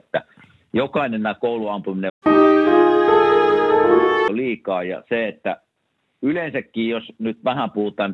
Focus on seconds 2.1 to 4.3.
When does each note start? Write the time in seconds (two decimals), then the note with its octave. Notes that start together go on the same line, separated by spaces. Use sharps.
2.25 D#4 G4
2.67 F4 G#4
3.08 A4
3.29 A#4
3.50 A#4
3.70 A4
3.83 F4
3.91 F#4 A4